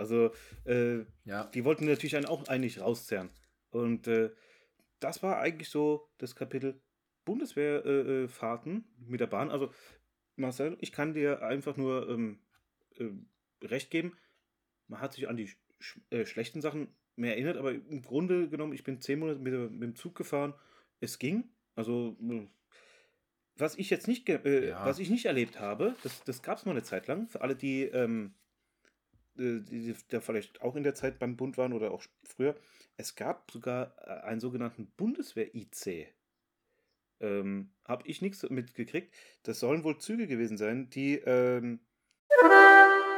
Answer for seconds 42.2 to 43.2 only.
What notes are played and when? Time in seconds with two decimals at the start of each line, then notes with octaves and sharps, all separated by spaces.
42.31 D5
42.37 B4
42.43 E4
42.49 G4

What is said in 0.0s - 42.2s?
Also, ja. die wollten natürlich einen auch eigentlich rauszerren. Und das war eigentlich so das Kapitel Bundeswehrfahrten mit der Bahn. Also Marcel, ich kann dir einfach nur ähm, äh, recht geben. Man hat sich an die sch äh, schlechten Sachen mehr erinnert, aber im Grunde genommen, ich bin zehn Monate mit, mit dem Zug gefahren. Es ging. Also, äh, was ich jetzt nicht, äh, ja. was ich nicht erlebt habe, das, das gab es mal eine Zeit lang. Für alle, die, ähm, äh, die, die da vielleicht auch in der Zeit beim Bund waren oder auch früher. Es gab sogar äh, einen sogenannten Bundeswehr-IC ähm, habe ich nichts mitgekriegt. Das sollen wohl Züge gewesen sein, die ähm,